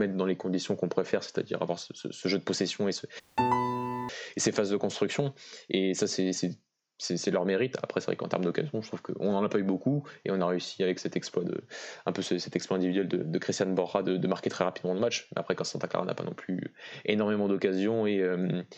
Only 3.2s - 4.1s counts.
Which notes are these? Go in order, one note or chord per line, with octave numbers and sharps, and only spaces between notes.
B2 A5
B5